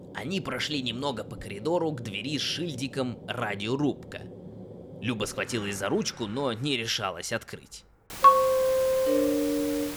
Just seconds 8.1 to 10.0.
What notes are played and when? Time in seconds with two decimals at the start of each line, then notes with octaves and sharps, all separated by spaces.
8.24 C5 C#6
9.06 D4 A#4 C#5